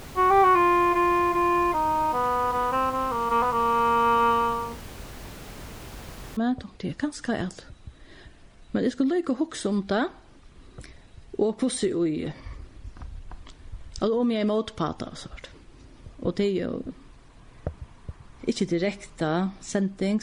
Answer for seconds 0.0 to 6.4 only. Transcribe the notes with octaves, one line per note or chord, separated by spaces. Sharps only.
F#4
G4
F#4
F4
F4
F4
D#4
B3
B3
C4
C4
A#3
A#3
B3
A#3